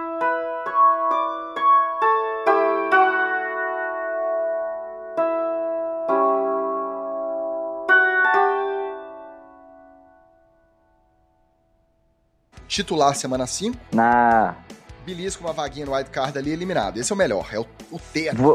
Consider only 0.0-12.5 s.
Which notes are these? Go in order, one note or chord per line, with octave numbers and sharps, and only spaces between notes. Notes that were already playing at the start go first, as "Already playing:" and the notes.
Already playing: E4 E5
B4 B5
C#5 C#6
D5 D6
C#5 C#6
A4 A5
A3 E4 G4 G5
F#4 F#5
E4 E5
G3 C#4 E4
F#4 F#5
A5
G4 G5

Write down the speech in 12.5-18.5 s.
titular semana 5. Na. belisca uma vaguinha no wildcard ali eliminado. Esse é o melhor, é o, o teto, Vou...